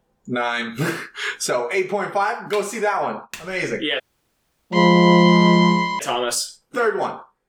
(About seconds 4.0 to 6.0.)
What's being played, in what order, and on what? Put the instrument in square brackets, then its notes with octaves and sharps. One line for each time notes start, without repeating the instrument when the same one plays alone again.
[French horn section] F3 G#3 [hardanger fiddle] B5 C6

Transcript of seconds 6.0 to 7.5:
Thomas. Third one,